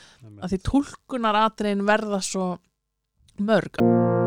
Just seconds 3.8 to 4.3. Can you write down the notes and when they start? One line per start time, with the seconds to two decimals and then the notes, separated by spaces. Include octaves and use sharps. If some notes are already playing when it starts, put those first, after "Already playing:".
Already playing: A#2 F3 A#3